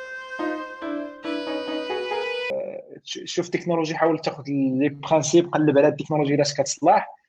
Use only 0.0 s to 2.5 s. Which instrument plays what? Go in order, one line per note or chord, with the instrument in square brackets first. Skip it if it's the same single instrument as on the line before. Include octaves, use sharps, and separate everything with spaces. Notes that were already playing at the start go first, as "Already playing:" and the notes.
Already playing: [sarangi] C5
[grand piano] D#4 F4
D4 E4
[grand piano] D4 E4 [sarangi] B4
[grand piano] C#4 D#4
C#4 D#4
F#4 G#4
G#4 A#4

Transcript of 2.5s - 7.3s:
تشوف تكنولوجي حاول تاخذ les principes قلب على التكنولوجي اللي كتصلح